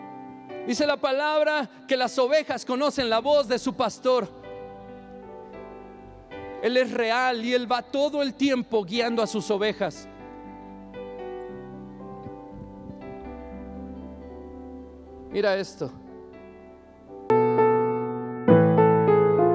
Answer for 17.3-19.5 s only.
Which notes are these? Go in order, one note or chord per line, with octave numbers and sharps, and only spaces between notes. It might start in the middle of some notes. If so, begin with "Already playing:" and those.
Already playing: B2 A4
A4
A2 E3 B4
A4
G#4
F4